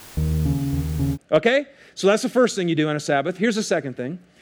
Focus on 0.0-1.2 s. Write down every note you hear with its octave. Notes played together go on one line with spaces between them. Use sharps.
D#2
C#3
D#2
C#3